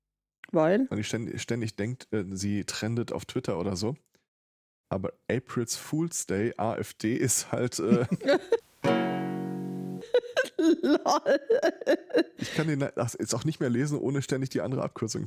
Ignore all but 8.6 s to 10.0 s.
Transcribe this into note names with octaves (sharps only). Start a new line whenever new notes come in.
C#3 F#3 A#3 E4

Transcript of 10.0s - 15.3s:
Lol. ich kann den das jetzt auch nicht mehr lesen, ohne ständig die andere Abkürzung im